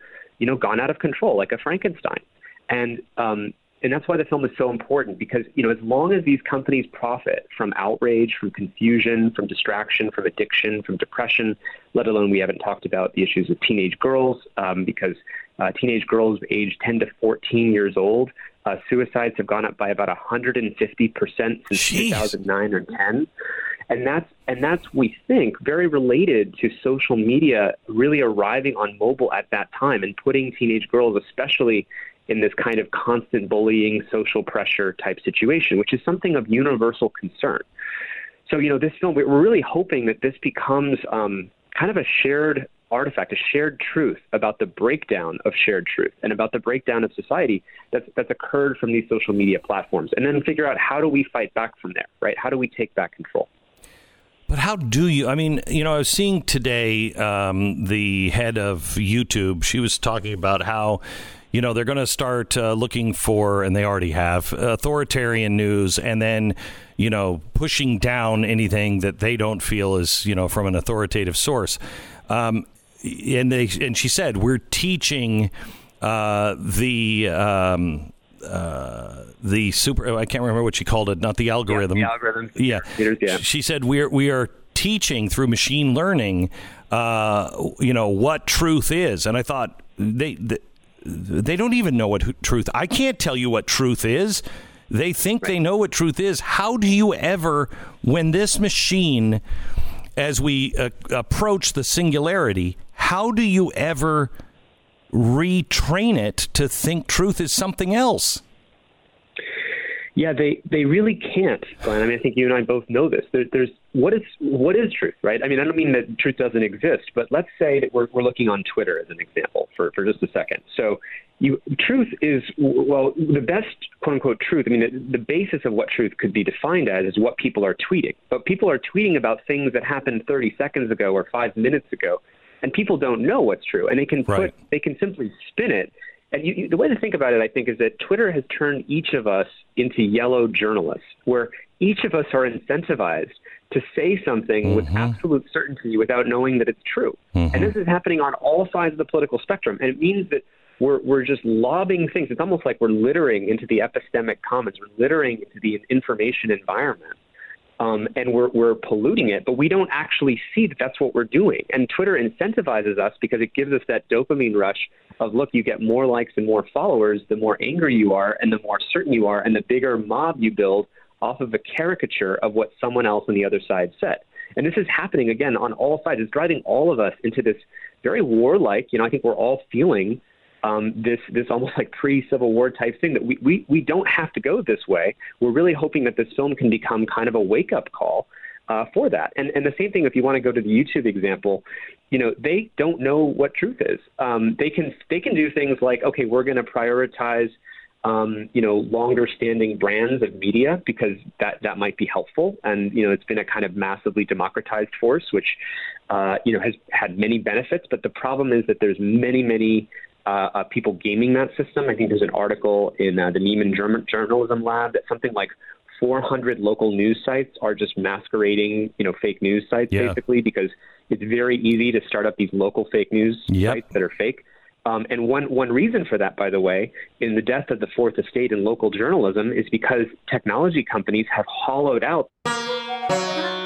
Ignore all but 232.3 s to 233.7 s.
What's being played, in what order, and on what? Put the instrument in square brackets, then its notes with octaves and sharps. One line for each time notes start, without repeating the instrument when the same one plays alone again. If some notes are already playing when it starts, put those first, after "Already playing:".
[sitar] A#3 [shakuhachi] A#4
[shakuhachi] B4
F#5
F#5
[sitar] F#3 [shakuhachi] F5
[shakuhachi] D#5
D#4
F4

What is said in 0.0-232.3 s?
you know, gone out of control like a Frankenstein. And um, and that's why the film is so important because you know as long as these companies profit from outrage, from confusion, from distraction, from addiction, from depression, let alone we haven't talked about the issues of teenage girls um, because uh, teenage girls aged 10 to 14 years old. Uh, suicides have gone up by about 150 percent since Jeez. 2009 or 10 and that's and that's we think very related to social media really arriving on mobile at that time and putting teenage girls especially in this kind of constant bullying social pressure type situation which is something of universal concern so you know this film we're really hoping that this becomes um, kind of a shared artifact, a shared truth about the breakdown of shared truth and about the breakdown of society that's, that's occurred from these social media platforms. And then figure out how do we fight back from there, right? How do we take back control? But how do you? I mean, you know, I was seeing today um, the head of YouTube. She was talking about how, you know, they're going to start uh, looking for, and they already have, authoritarian news, and then, you know, pushing down anything that they don't feel is, you know, from an authoritative source. Um, and they and she said we're teaching uh, the um, uh, the super. I can't remember what she called it. Not the algorithm. Yeah, the algorithm. Yeah. yeah. She said we are we are teaching through machine learning. Uh, you know what truth is, and I thought they, they they don't even know what truth. I can't tell you what truth is. They think right. they know what truth is. How do you ever, when this machine, as we uh, approach the singularity, how do you ever retrain it to think truth is something else. Yeah, they, they really can't, Glenn. I mean, I think you and I both know this. There, there's what is what is truth, right? I mean, I don't mean that truth doesn't exist, but let's say that we're, we're looking on Twitter as an example for, for just a second. So, you, truth is well, the best quote unquote truth. I mean, the, the basis of what truth could be defined as is what people are tweeting. But people are tweeting about things that happened 30 seconds ago or five minutes ago and people don't know what's true, and they can right. put they can simply spin it. And you, the way to think about it, I think, is that Twitter has turned each of us into yellow journalists, where each of us are incentivized to say something mm-hmm. with absolute certainty without knowing that it's true. Mm-hmm. And this is happening on all sides of the political spectrum, and it means that we're we're just lobbing things. It's almost like we're littering into the epistemic commons. We're littering into the information environment um, and we're, we're polluting it, but we don't actually see that that's what we're doing. And Twitter incentivizes us because it gives us that dopamine rush of look, you get more likes and more followers, the more angry you are, and the more certain you are, and the bigger mob you build off of a caricature of what someone else on the other side said. And this is happening again on all sides. It's driving all of us into this very warlike, you know, I think we're all feeling um, this this almost like pre Civil War type thing that we, we we don't have to go this way. We're really hoping that this film can become kind of a wake up call uh, for that. And and the same thing if you want to go to the YouTube example, you know they don't know what truth is. Um, they can they can do things like okay, we're going to prioritize. um, you know, longer standing brands of media because that, that might be helpful. And, you know, it's been a kind of massively democratized force, which, uh, you know, has had many benefits. But the problem is that there's many, many uh, uh, people gaming that system. I think there's an article in uh, the Nieman German Journalism Lab that something like 400 local news sites are just masquerading, you know, fake news sites Yeah. basically because it's very easy to start up these local fake news Yep. sites that are fake. Um, and one one reason for that, by the way, in the death of the fourth estate in local journalism, is because technology companies have hollowed out